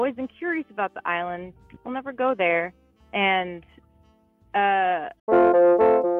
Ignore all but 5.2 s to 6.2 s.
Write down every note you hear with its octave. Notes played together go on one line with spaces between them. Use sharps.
A3 C4 F4 A4
F3
A3 C4 F4 A4
F3